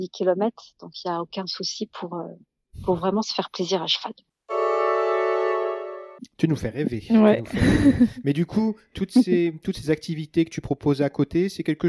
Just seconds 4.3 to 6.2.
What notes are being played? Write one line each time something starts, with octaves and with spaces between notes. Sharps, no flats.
F#4 G#4 A4 C#5 D5 E5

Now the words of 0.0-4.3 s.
des kilomètres donc il y a aucun souci pour pour vraiment se faire plaisir à cheval.